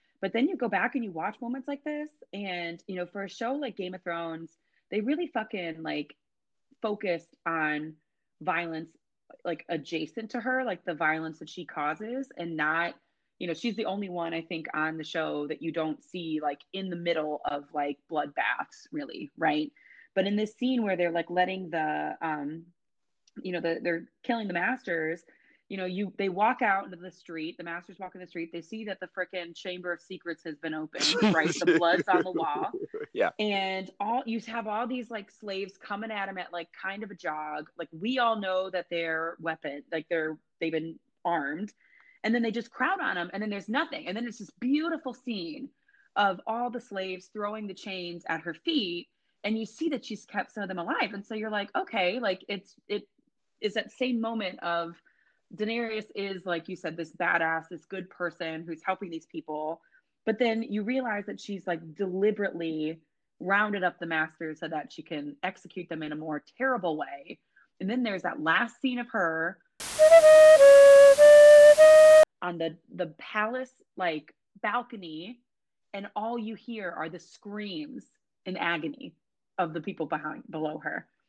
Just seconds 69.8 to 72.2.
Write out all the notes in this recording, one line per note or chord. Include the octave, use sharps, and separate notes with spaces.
D#5
E5
D#5
C#5
D5
D#5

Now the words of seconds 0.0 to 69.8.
But then you go back and you watch moments like this, and you know, for a show like Game of Thrones, they really fucking like focused on violence like adjacent to her, like the violence that she causes, and not, you know, she's the only one I think on the show that you don't see like in the middle of like bloodbaths, really, right? But in this scene where they're like letting the, um, you know, the, they're killing the masters, you know, you they walk out into the street, the masters walk in the street, they see that the freaking chamber of secrets has been opened, right? the blood's on the wall. Yeah. And all you have all these like slaves coming at him at like kind of a jog. Like we all know that they're weapon, like they're they've been armed. And then they just crowd on him, and then there's nothing. And then it's this beautiful scene of all the slaves throwing the chains at her feet. And you see that she's kept some of them alive. And so you're like, okay, like it's it is that same moment of Daenerys is, like you said, this badass, this good person who's helping these people. But then you realize that she's like deliberately rounded up the masters so that she can execute them in a more terrible way. And then there's that last scene of her